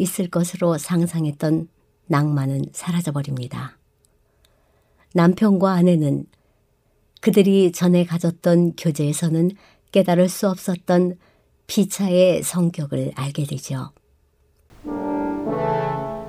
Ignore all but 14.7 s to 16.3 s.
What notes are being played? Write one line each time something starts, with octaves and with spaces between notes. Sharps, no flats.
A2 G3 A#3 D4
C#3 E3 A3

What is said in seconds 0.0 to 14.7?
있을 것으로 상상했던 낭만은 사라져버립니다. 남편과 아내는 그들이 전에 가졌던 교제에서는 깨달을 수 없었던 피차의 성격을 알게 되죠.